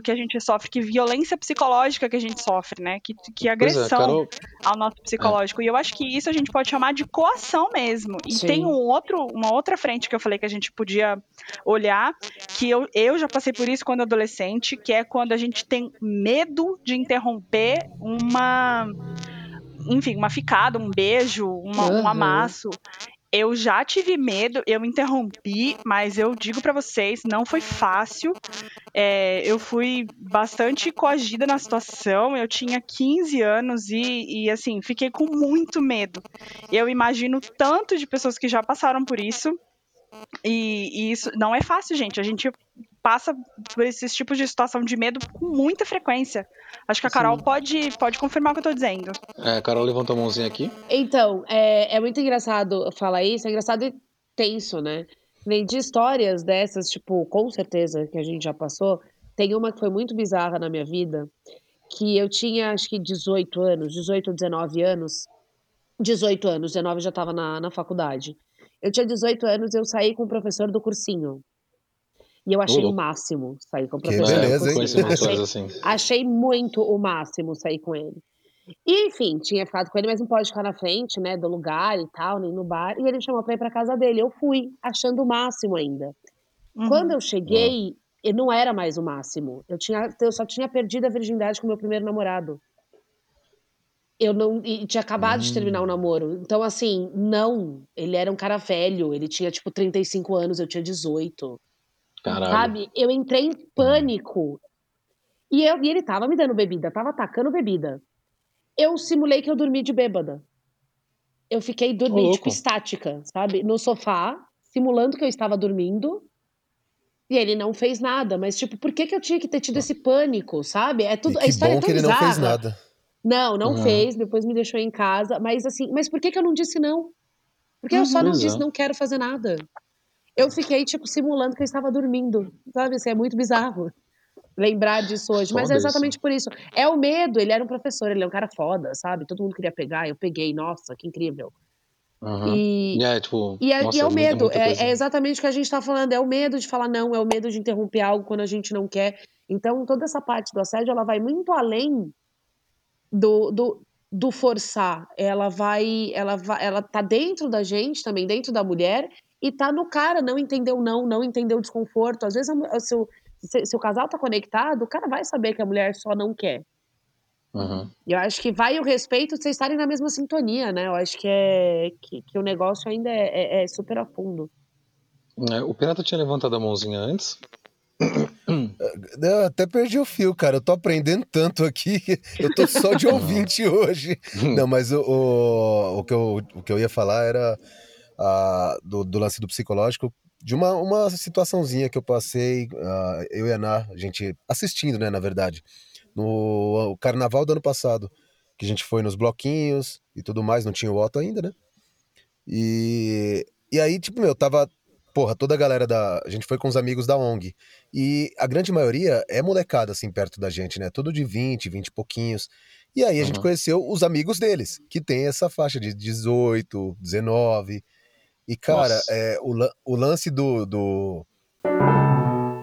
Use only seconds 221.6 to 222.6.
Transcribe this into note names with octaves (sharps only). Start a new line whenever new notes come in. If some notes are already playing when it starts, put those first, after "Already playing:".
F#3 D4
C#2
A4
C#2
B2
B2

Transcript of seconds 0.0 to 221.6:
que a gente sofre, que violência psicológica que a gente sofre, né? Que, que agressão é, Carol... ao nosso psicológico. É. E eu acho que isso a gente pode chamar de coação mesmo. E Sim. tem um outro, uma outra frente que eu falei que a gente podia olhar, que eu, eu já passei por isso quando adolescente, que é quando a gente tem medo de interromper uma. Enfim, uma ficada, um beijo, uma, uhum. um amasso. Eu já tive medo, eu interrompi, mas eu digo para vocês, não foi fácil. É, eu fui bastante coagida na situação. Eu tinha 15 anos e, e, assim, fiquei com muito medo. Eu imagino tanto de pessoas que já passaram por isso. E, e isso não é fácil, gente. A gente passa por esses tipos de situação de medo com muita frequência. Acho que a Carol pode, pode confirmar o que eu tô dizendo. É, a Carol levantou a mãozinha aqui. Então, é, é muito engraçado falar isso, é engraçado e tenso, né? Nem de histórias dessas, tipo, com certeza que a gente já passou. Tem uma que foi muito bizarra na minha vida, que eu tinha acho que 18 anos, 18 ou 19 anos. 18 anos, 19 já estava na, na faculdade. Eu tinha 18 anos, eu saí com o professor do cursinho. E eu achei Uhum. o máximo sair com o Que professor. beleza, do hein? Achei, assim. achei muito o máximo sair com ele. E, enfim, tinha ficado com ele, mas não pode ficar na frente, né, do lugar e tal, nem no bar. E ele me chamou pra ir pra casa dele. Eu fui, achando o máximo ainda. Uhum. Quando eu cheguei, e não era mais o máximo. Eu, tinha, eu só tinha perdido a virgindade com meu primeiro namorado. Eu não. E tinha acabado de terminar o namoro. Então, assim, não. Ele era um cara velho. Ele tinha, tipo, 35 anos, eu tinha 18. Caralho. Sabe? Eu entrei em pânico. E, eu, e ele tava me dando bebida, tava atacando bebida. Eu simulei que eu dormi de bêbada. Eu fiquei dormindo, tipo, estática, sabe? No sofá, simulando que eu estava dormindo. E ele não fez nada, mas, tipo, por que, que eu tinha que ter tido esse pânico, sabe? É tudo. E a que história bom é que ele não fez bizarra. nada. Não, não Uhum. fez, depois me deixou em casa. Mas assim, mas por que, que eu não disse não? Porque eu só não Pois é. disse não quero fazer nada. Eu fiquei, tipo, simulando que eu estava dormindo. Sabe? Assim, é muito bizarro lembrar disso hoje. Mas é Foda exatamente por isso. É o medo, ele era um professor, ele é um cara foda, sabe? Todo mundo queria pegar, eu peguei, nossa, que incrível. Uhum. E, é, tipo. e é, nossa, e é o medo, é, é exatamente o que a gente tá falando, é o medo de falar não, é o medo de interromper algo quando a gente não quer. Então, toda essa parte do assédio, ela vai muito além do, do, do forçar. Ela vai, ela vai, ela tá dentro da gente também, dentro da mulher, e tá no cara, não entender o não, não entender o desconforto. Às vezes, a se o, se, se o casal tá conectado, o cara vai saber que a mulher só não quer. Uhum. E eu acho que vai o respeito de vocês estarem na mesma sintonia, né? Eu acho que é que, que o negócio ainda é, é- é super a fundo. É, o Pirata tinha levantado a mãozinha antes. Eu até perdi o fio, cara. Eu tô aprendendo tanto aqui. Eu tô só de ouvinte hoje. Não, mas o, o, o que, eu, o que eu ia falar era ah, do, do lance do psicológico, de uma, uma situaçãozinha que eu passei, ah, eu e a Ana, a gente assistindo, né, na verdade, no carnaval do ano passado, que a gente foi nos bloquinhos e tudo mais, não tinha o Otto ainda, né? E, e aí, tipo, meu, tava. Porra, toda a galera da. A gente foi com os amigos da ONG. E a grande maioria é molecada, assim, perto da gente, né? Tudo de 20, 20 e pouquinhos. E aí a gente Uhum. conheceu os amigos deles, que tem essa faixa de 18, 19. E, cara, é, o, o lance do, do,